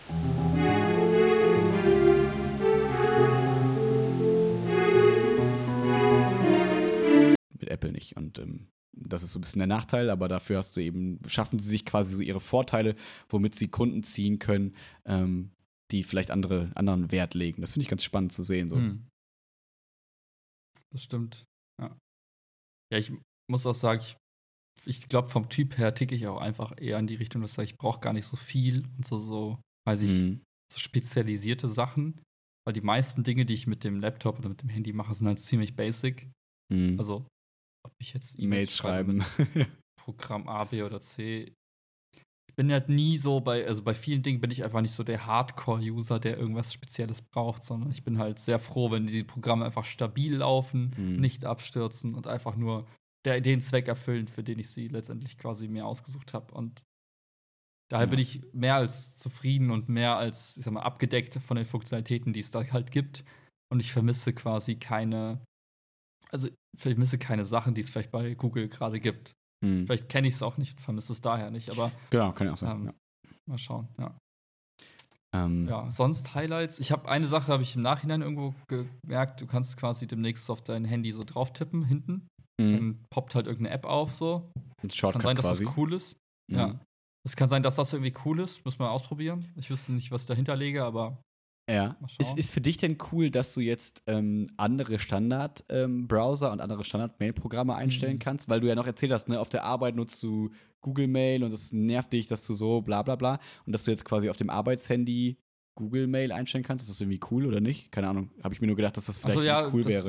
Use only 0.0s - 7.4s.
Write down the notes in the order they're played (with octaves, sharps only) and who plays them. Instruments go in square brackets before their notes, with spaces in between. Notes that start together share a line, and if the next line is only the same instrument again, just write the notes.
[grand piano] E2
C3
E2
[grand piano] D4 [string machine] F#4 G#4
[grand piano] G#2
F3
A3
[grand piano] A3 [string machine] F#4 G#4
[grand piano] A3
F3
G#2
[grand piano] G3 [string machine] F4 G4
[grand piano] C#2
[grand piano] C#2 [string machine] F4 G4
[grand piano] C#2
C#2
C#2
[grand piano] G3 [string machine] G4 A4
[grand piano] C#2
[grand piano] C3 [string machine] F#4 G#4
[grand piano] A3
C3
C3
C3
C3
A3
C3
F3
A3
F3
A#2
[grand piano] F3 [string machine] F#4 G#4
[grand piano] A3
A#2
A3
B3
B2
B2
B3
[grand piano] B2 [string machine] F#4 G#4
[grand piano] B3
B2
G3
[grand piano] F#3 [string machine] D#4 F4
[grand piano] F#3
A3
A3
[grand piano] A3 [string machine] D4 E4
[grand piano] D3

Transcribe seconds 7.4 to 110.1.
mit Apple nicht. Und ähm, das ist so ein bisschen der Nachteil, aber dafür hast du eben, schaffen sie sich quasi so ihre Vorteile, womit sie Kunden ziehen können, ähm, die vielleicht andere, anderen Wert legen. Das finde ich ganz spannend zu sehen. So. Hm. Das stimmt. Ja. Ja, ich muss auch sagen, ich, ich glaube, vom Typ her ticke ich auch einfach eher in die Richtung, dass ich brauche gar nicht so viel und so, so, weiß ich, Mhm. so spezialisierte Sachen. Weil die meisten Dinge, die ich mit dem Laptop oder mit dem Handy mache, sind halt ziemlich basic. Mhm. Also, ob ich jetzt E-Mails schreiben. Programm A, B oder C. Ich bin halt nie so bei, also bei vielen Dingen bin ich einfach nicht so der Hardcore-User, der irgendwas Spezielles braucht, sondern ich bin halt sehr froh, wenn die Programme einfach stabil laufen, Mhm. nicht abstürzen und einfach nur der, den Zweck erfüllen, für den ich sie letztendlich quasi mir ausgesucht habe. Und daher Ja. bin ich mehr als zufrieden und mehr als, ich sag mal, abgedeckt von den Funktionalitäten, die es da halt gibt. Und ich vermisse quasi keine, also ich vermisse keine Sachen, die es vielleicht bei Google gerade gibt. Mhm. Vielleicht kenne ich es auch nicht und vermisse es daher nicht, aber Genau, kann ja auch sein. Ähm, ja. mal schauen, ja. Ähm, Ja, sonst Highlights. Ich habe eine Sache, habe ich im Nachhinein irgendwo gemerkt, du kannst quasi demnächst auf dein Handy so drauf tippen, hinten. Mhm. Dann poppt halt irgendeine App auf, so. Ein Kann Shortcut sein, dass quasi. das cool ist. Mhm. Ja. Es kann sein, dass das irgendwie cool ist. Muss man ausprobieren. Ich wüsste nicht, was ich dahinter lege, aber Ja. Ist, ist für dich denn cool, dass du jetzt ähm, andere Standard-Browser ähm, und andere Standard-Mail-Programme einstellen mhm. kannst? Weil du ja noch erzählt hast, ne, auf der Arbeit nutzt du Google Mail und es nervt dich, dass du so bla bla bla. Und dass du jetzt quasi auf dem Arbeitshandy Google Mail einstellen kannst. Ist das irgendwie cool oder nicht? Keine Ahnung. Habe ich mir nur gedacht, dass das vielleicht also, ja, cool wäre.